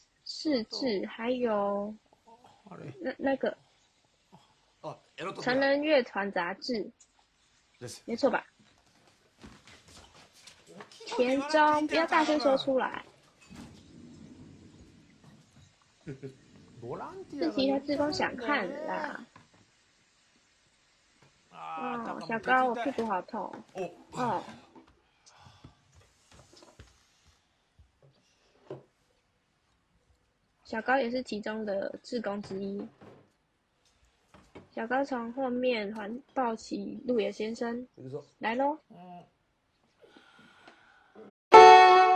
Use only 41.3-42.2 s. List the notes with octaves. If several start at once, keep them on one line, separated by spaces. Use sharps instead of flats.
F#4 A4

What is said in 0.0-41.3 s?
市志，还有あれ那那个あエロと成人乐团杂志，です没错吧？田中，不要大声说出来，ボランティア自己他自宫想看啦。あ哦，小高，我屁股好痛。お哦。小高也是其中的志工之一。小高从后面环抱起路野先生，行くぞ来喽！うん